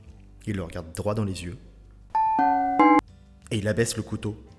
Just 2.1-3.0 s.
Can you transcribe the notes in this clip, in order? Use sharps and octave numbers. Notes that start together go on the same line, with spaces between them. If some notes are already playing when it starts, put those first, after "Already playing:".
A5
C#4 F#5
D4 D#4 B4 G#5 C6 C7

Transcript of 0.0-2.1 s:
Il le regarde droit dans les yeux